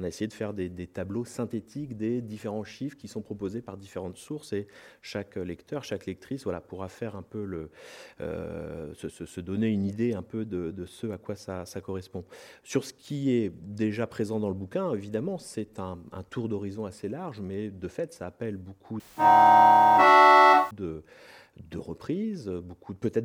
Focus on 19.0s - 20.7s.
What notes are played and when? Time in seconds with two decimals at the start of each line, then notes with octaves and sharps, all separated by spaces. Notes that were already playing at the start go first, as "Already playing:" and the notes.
19.18 A2 D3 D#4
19.98 D4 F#4 E5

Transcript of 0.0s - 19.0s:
a essayé de faire des, des tableaux synthétiques des différents chiffres qui sont proposés par différentes sources, et chaque lecteur, chaque lectrice, voilà, pourra faire un peu le, euh, se, donner une idée un peu de, ce à quoi ça, correspond. Sur ce qui est déjà présent dans le bouquin, évidemment, c'est un, tour d'horizon assez large, mais de fait, ça appelle beaucoup